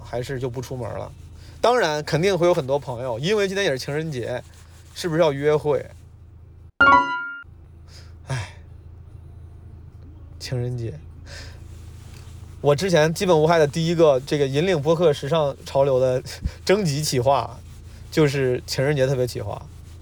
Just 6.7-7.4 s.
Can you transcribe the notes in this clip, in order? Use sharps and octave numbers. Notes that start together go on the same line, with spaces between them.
F6
C#6
B5